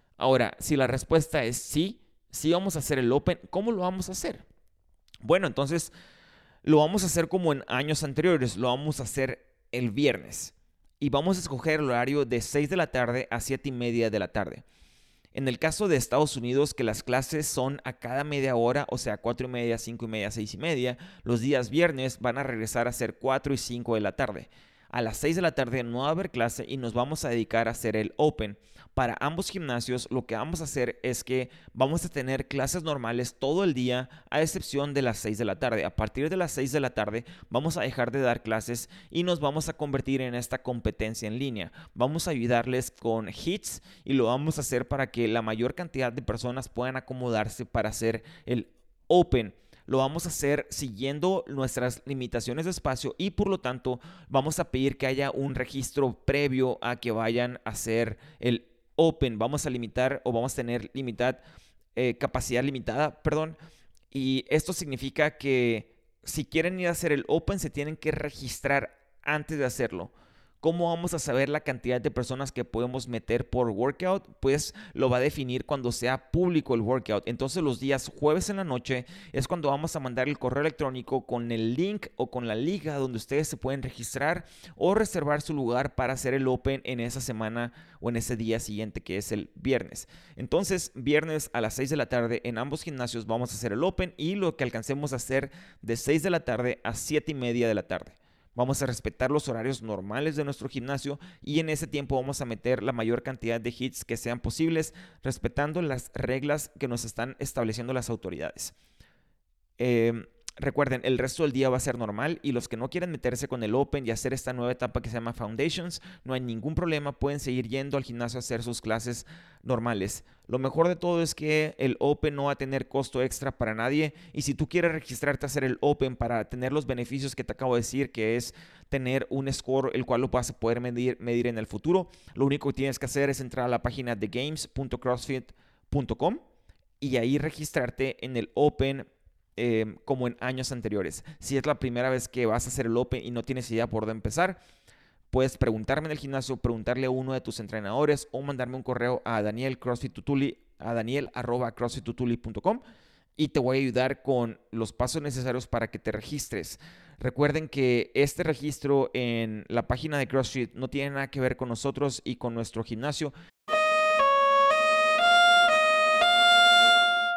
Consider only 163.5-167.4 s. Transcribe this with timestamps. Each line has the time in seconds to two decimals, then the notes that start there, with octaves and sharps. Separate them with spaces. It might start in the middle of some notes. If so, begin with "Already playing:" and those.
163.70 D#5
164.20 C#5
164.70 D#5
165.20 F5
165.70 D#5
166.21 F5